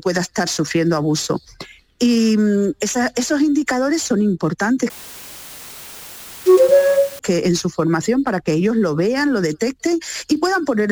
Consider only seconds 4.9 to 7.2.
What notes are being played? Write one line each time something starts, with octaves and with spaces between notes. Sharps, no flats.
F#4
C5
C#5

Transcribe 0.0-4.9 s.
pueda estar sufriendo abuso. Y mm, esos indicadores son importantes